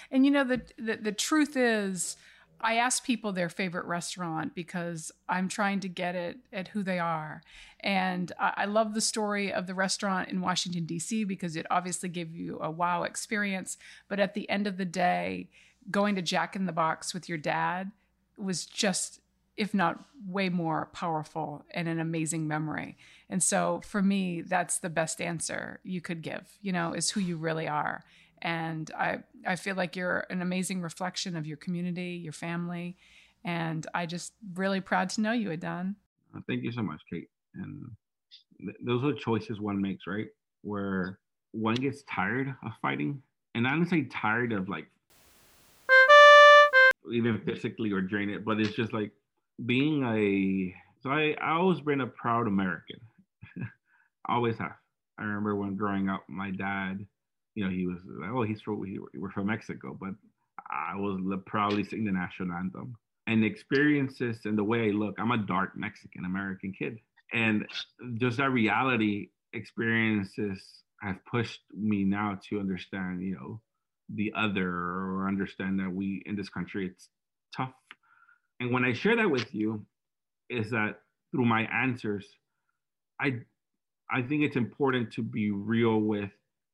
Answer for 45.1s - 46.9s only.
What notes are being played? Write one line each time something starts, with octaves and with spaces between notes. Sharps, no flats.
C5
D5
C5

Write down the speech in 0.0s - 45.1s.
And you know, the, the, the truth is, I ask people their favorite restaurant because I'm trying to get it at who they are. And I, I love the story of the restaurant in Washington, D.C., because it obviously gave you a wow experience. But at the end of the day, going to Jack in the Box with your dad was just if not way more powerful and an amazing memory. And so for me, that's the best answer you could give, you know, is who you really are. And I, I feel like you're an amazing reflection of your community, your family. And I just really proud to know you, Adan. Uh, thank you so much, Kate. And th- those are choices one makes, right? Where one gets tired of fighting. And I don't say tired of like